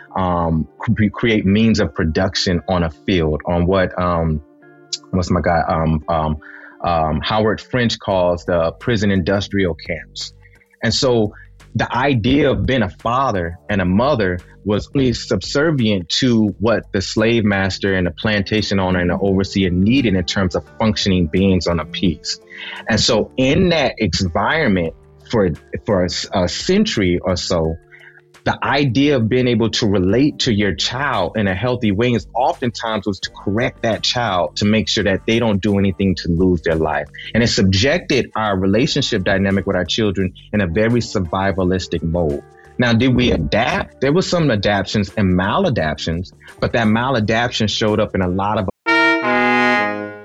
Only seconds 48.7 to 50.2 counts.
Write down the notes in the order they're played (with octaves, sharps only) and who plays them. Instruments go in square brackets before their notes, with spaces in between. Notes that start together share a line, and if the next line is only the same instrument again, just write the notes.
[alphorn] E4 [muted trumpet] A#4
[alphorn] B2 [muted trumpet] G#3
[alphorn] G#2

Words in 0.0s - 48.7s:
um, create means of production on a field on what um, what's my guy um, um, um, Howard French calls the prison industrial camps. And so the idea of being a father and a mother was only subservient to what the slave master and the plantation owner and the overseer needed in terms of functioning beings on a piece. And so in that environment for, for a, a century or so, the idea of being able to relate to your child in a healthy way is oftentimes was to correct that child to make sure that they don't do anything to lose their life. And it subjected our relationship dynamic with our children in a very survivalistic mode. Now, did we adapt? There was some adaptations and maladaptations, but that maladaptation showed up in a lot of